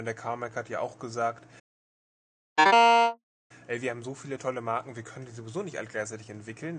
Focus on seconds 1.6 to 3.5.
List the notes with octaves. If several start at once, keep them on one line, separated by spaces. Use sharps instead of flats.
D#3
G3
A#3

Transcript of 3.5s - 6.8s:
ey, wir haben so viele tolle Marken, wir können die sowieso nicht alle gleichzeitig entwickeln,